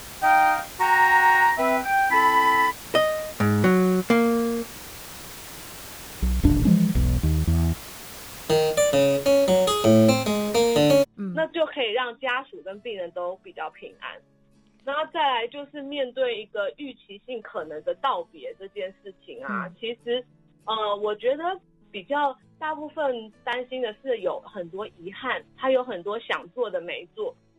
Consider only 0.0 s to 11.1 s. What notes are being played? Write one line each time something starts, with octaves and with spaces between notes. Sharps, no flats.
D#4 D#5 F5 G5
F#4 F#5 G5 A#5
C4 B4 E5
G5
C4 E4 A4 A5 B5
D#5
G#2
F#3
A#3
B1
D#1 A1 D2 D4
E3 F3 G#3 C#4
E1 B1
D#2
E2
D#3
D5
C#3
C#4
F#3
G#4
A2
C4
G#3
A#3
D3
C#4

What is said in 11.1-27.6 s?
嗯，那就可以让家属跟病人都比较平安。然后再来就是面对一个预期性可能的道别这件事情啊，嗯、其实，呃，我觉得比较。大部分担心的是有很多遗憾，他有很多想做的没做。